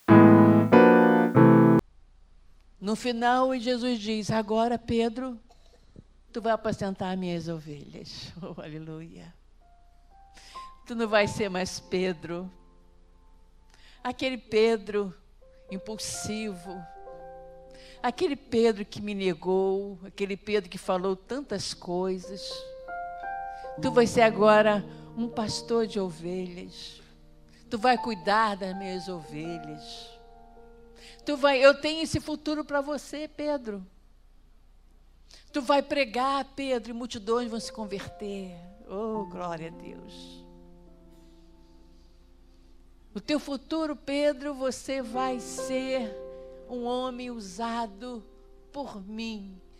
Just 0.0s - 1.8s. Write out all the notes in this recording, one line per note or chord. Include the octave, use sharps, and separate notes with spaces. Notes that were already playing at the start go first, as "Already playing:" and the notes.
A2 E3 G#3 B3
F3 A#3 D4 F#4 B4
C3 E3 A3